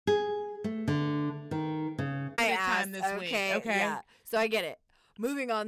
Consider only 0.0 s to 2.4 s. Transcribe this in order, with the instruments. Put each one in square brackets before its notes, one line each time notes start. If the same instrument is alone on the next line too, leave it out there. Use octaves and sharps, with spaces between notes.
[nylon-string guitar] G#4
A3
D3
D#3
C#3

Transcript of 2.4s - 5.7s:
time ass. this week, okay, okay? Yeah. So I get it. Moving on